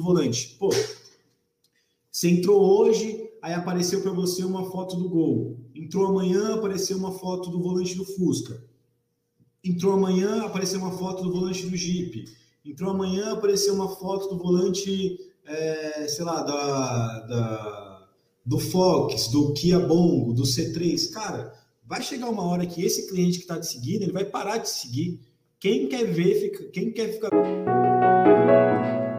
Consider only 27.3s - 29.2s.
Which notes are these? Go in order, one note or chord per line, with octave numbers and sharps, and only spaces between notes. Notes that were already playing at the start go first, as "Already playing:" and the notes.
F#3 E4 G#4
B2 F#4
F#4
F#3 F#4
E4 G#4
B2
C#5 E5
A2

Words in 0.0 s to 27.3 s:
volante. Pô, você entrou hoje, aí apareceu para você uma foto do gol. Entrou amanhã, apareceu uma foto do volante do Fusca. Entrou amanhã, apareceu uma foto do volante do Jeep Entrou amanhã, apareceu uma foto do volante, é, sei lá, da, da, do Fox, do Kia Bongo, do C3. Cara, vai chegar uma hora que esse cliente que está te seguindo, ele vai parar de seguir. Quem quer ver, fica, quem quer ficar